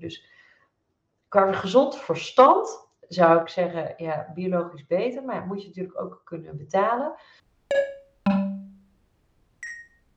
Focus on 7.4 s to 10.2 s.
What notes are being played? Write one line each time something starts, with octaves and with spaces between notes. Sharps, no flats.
C#5
G3
A#6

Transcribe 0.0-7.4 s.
Dus qua gezond verstand zou ik zeggen, ja, biologisch beter, maar moet je natuurlijk ook kunnen betalen.